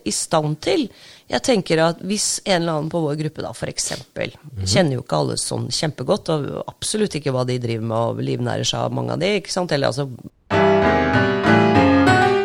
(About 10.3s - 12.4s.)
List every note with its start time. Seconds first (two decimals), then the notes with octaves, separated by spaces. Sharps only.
10.50 G2 E3 G3 E4
10.82 E2 C3 D#3 G#3
11.13 B2 G3
11.43 A2 E3 G3 F4
11.74 F#2 C#3 F3 G#3
12.06 B2 G#3 F#4
12.22 G4